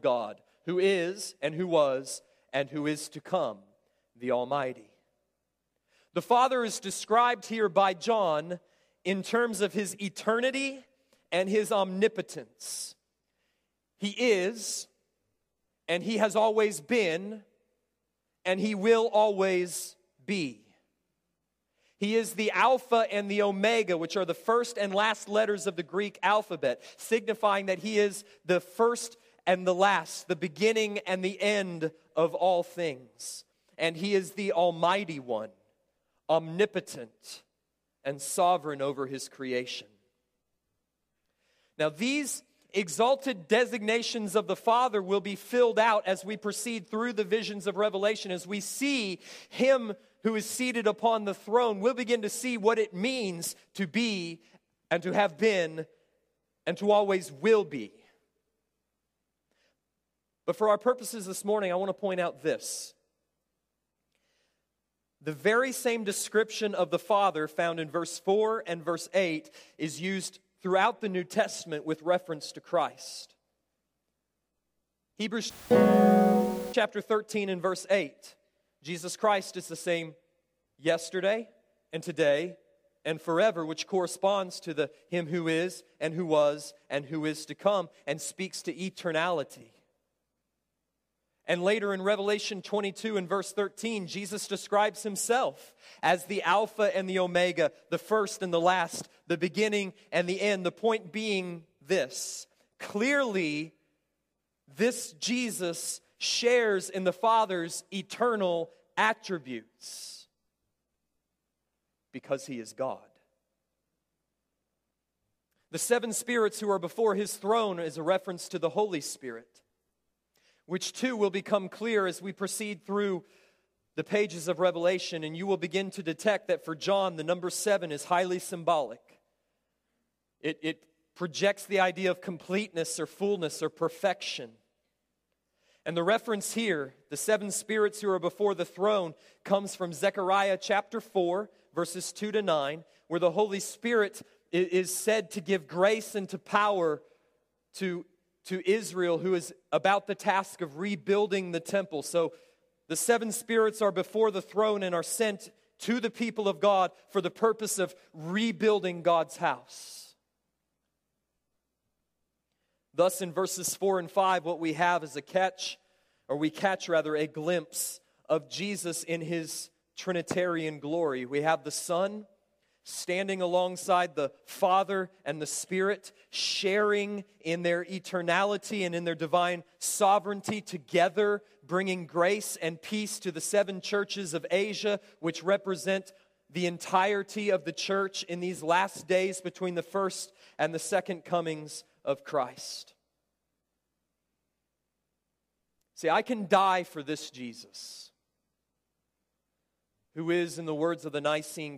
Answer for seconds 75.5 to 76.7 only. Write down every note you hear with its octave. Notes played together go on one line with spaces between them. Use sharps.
F#3 G#3 B3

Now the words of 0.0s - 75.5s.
God, who is, and who was, and who is to come, the Almighty. The Father is described here by John in terms of his eternity and his omnipotence. He is, and he has always been, and he will always be. He is the Alpha and the Omega, which are the first and last letters of the Greek alphabet, signifying that He is the first and the last, the beginning and the end of all things. And He is the Almighty One, omnipotent and sovereign over His creation. Now, these exalted designations of the Father will be filled out as we proceed through the visions of Revelation, as we see Him who is seated upon the throne, we'll begin to see what it means to be and to have been and to always will be. But for our purposes this morning, I want to point out this. The very same description of the Father found in verse 4 and verse 8 is used throughout the New Testament with reference to Christ. Hebrews